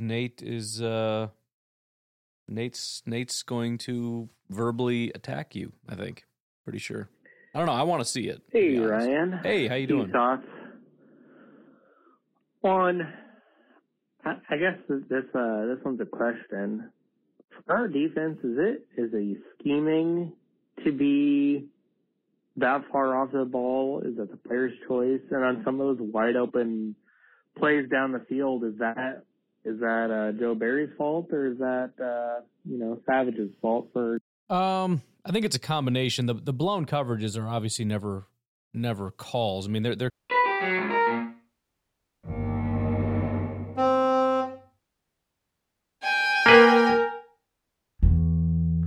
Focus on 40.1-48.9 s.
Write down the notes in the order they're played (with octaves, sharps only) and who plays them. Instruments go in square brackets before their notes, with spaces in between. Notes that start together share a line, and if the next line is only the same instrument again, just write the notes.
[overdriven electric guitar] B4
G4
F#3
C#2
A#4
A#2
[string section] G1 D#2
[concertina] C4
[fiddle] G5 G#5
[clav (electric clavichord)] A#3 B4 [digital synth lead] A#4
[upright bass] E2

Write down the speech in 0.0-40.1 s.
Nate is, uh, Nate's Nate's going to verbally attack you. I think, pretty sure. I don't know. I want to see it. Hey, Ryan. Hey, how you doing? Thoughts on, I guess this uh, this one's a question. For our defense, is it is a scheming to be that far off the ball? Is that the player's choice? And on some of those wide open plays down the field, is that is that uh, Joe Barry's fault or is that uh, you know Savage's fault for? Um, I think it's a combination. The the blown coverages are obviously never never calls. I mean, there there